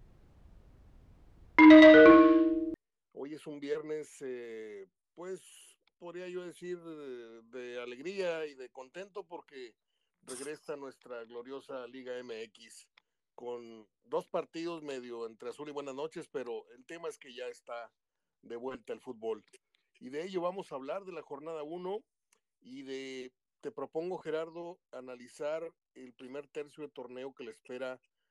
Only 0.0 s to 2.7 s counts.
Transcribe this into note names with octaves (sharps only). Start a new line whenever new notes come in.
D#4
D#5
D#5
A#4
E4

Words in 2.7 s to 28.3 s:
Hoy es un viernes, eh, pues podría yo decir, de, de alegría y de contento porque regresa nuestra gloriosa Liga MX con dos partidos medio entre azul y buenas noches, pero el tema es que ya está de vuelta el fútbol. Y de ello vamos a hablar de la jornada 1 y de, te propongo Gerardo, analizar el primer tercio de torneo que le espera